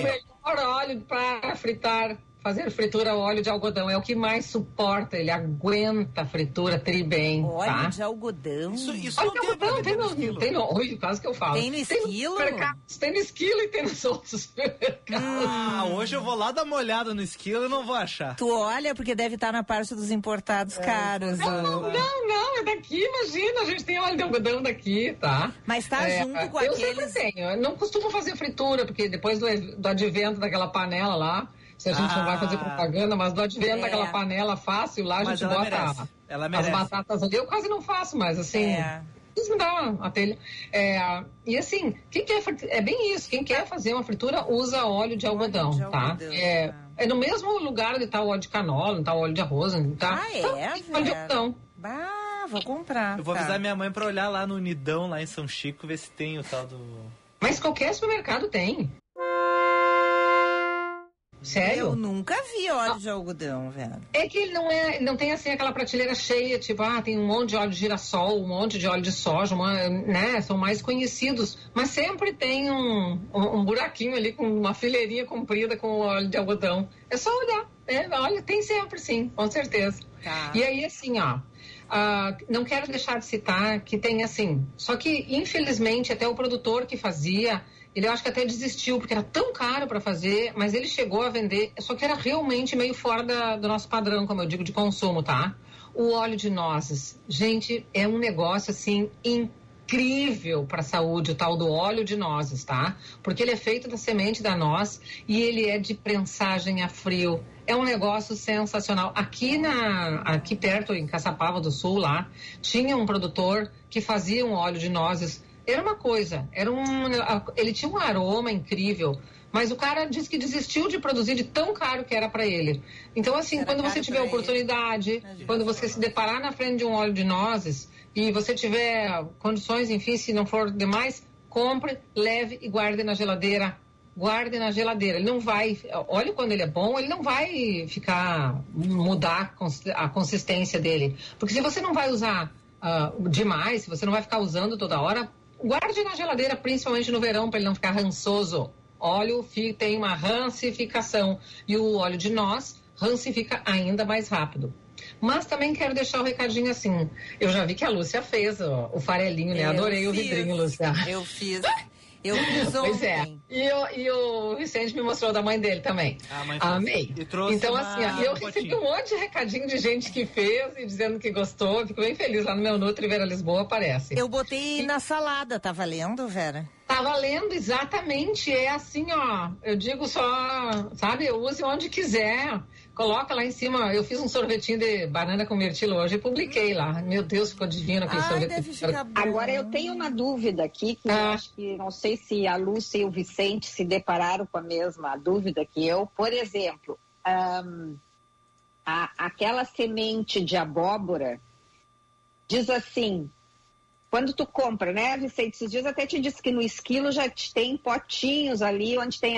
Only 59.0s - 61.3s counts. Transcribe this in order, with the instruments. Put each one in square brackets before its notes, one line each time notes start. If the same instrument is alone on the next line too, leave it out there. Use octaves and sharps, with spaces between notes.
[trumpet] F4 [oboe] C5